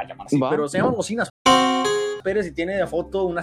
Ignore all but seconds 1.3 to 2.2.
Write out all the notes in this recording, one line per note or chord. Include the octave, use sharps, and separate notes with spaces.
C4 F#4 C5 F5 F#5
G#4